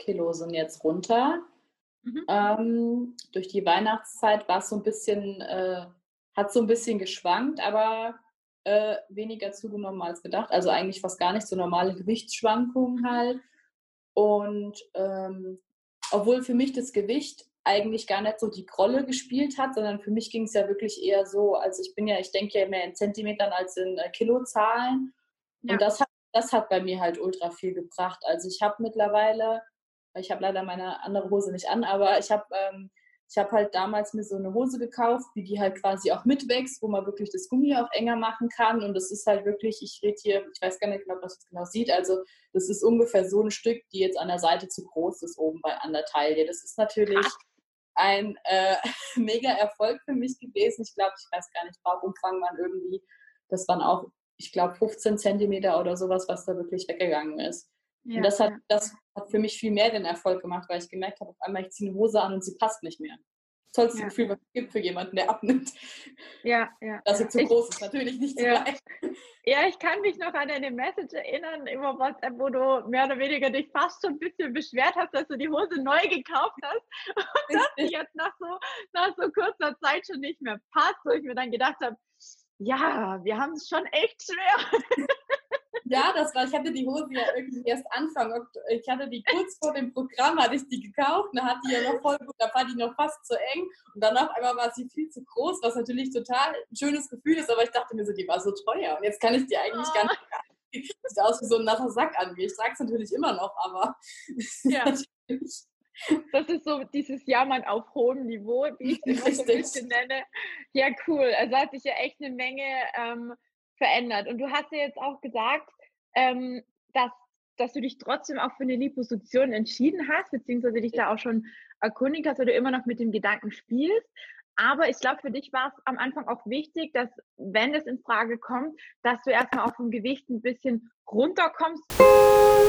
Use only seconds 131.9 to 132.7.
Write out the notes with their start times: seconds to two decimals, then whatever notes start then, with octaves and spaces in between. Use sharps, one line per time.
132.00 G#4 C5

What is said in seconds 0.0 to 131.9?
Kilo sind jetzt runter. Mhm. Ähm, durch die Weihnachtszeit war es so ein bisschen, äh, hat so ein bisschen geschwankt, aber äh, weniger zugenommen als gedacht. Also eigentlich fast gar nicht so normale Gewichtsschwankungen halt. Und ähm, obwohl für mich das Gewicht eigentlich gar nicht so die Rolle gespielt hat, sondern für mich ging es ja wirklich eher so, also ich bin ja, ich denke ja mehr in Zentimetern als in äh, Kilozahlen. Ja. Und das hat, das hat bei mir halt ultra viel gebracht. Also ich habe mittlerweile, ich habe leider meine andere Hose nicht an, aber ich habe ähm, ich habe halt damals mir so eine Hose gekauft, wie die halt quasi auch mitwächst, wo man wirklich das Gummi auch enger machen kann. Und das ist halt wirklich, ich rede hier, ich weiß gar nicht genau, ob man das genau sieht. Also das ist ungefähr so ein Stück, die jetzt an der Seite zu groß ist, oben bei an der Taille. Das ist natürlich ein äh, mega Erfolg für mich gewesen. Ich glaube, ich weiß gar nicht, Bauchumfang waren irgendwie, das waren auch, ich glaube, 15 Zentimeter oder sowas, was da wirklich weggegangen ist. Ja, und das hat, das hat für mich viel mehr den Erfolg gemacht, weil ich gemerkt habe, auf einmal ich ziehe eine Hose an und sie passt nicht mehr. Das tollste ja. Gefühl, was es gibt für jemanden, der abnimmt. Ja, ja. Dass sie zu ich, groß ist, natürlich nicht zu ja. klein. Ja, ich kann mich noch an eine Message erinnern über WhatsApp, wo du mehr oder weniger dich fast schon ein bisschen beschwert hast, dass du die Hose neu gekauft hast und dass die jetzt nach so, nach so kurzer Zeit schon nicht mehr passt, wo ich mir dann gedacht habe, ja, wir haben es schon echt schwer. Ja, das war, ich hatte die Hose ja irgendwie erst Anfang, ich hatte die kurz vor dem Programm, hatte ich die gekauft, da hat die ja noch voll gut, da war die noch fast zu eng und dann auf einmal war sie viel zu groß, was natürlich total ein schönes Gefühl ist, aber ich dachte mir so, die war so teuer und jetzt kann ich die eigentlich oh. gar nicht Sieht aus wie so ein nasser Sack an mir. Ich trage es natürlich immer noch, aber ja. Das ist so dieses Jammern auf hohem Niveau, wie ich es immer so ein bisschen nenne. Ja, cool. Also hat sich ja echt eine Menge ähm, verändert. Und du hast ja jetzt auch gesagt, ähm, dass, dass du dich trotzdem auch für eine Liposuktion entschieden hast, beziehungsweise dich da auch schon erkundigt hast, oder du immer noch mit dem Gedanken spielst. Aber ich glaube, für dich war es am Anfang auch wichtig, dass, wenn es in Frage kommt, dass du erstmal auf dem Gewicht ein bisschen runterkommst,